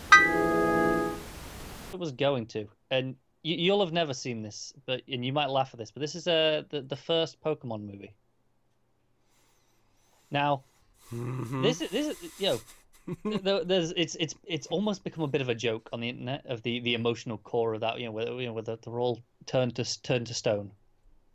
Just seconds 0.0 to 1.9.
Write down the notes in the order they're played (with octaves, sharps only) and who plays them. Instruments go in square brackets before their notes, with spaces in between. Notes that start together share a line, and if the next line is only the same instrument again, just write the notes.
[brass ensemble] A#1 E3 G#4 [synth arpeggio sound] D#6 G6 B6